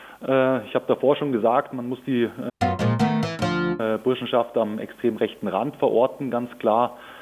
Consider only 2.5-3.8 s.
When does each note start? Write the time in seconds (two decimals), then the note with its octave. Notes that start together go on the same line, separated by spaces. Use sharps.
2.61 F#2 B3 F4
2.79 A#2 F3 G#3
2.99 D#3 A3 B3
3.23 E3
3.39 D2 F3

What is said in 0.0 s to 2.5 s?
Ich habe davor schon gesagt, man muss die